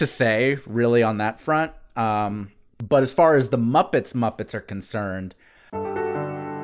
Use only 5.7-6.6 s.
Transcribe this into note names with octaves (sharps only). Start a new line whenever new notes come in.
G2 A4
G4
F#4 A4
D3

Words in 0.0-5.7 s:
to say, really, on that front? Um, but as far as the Muppets Muppets are concerned,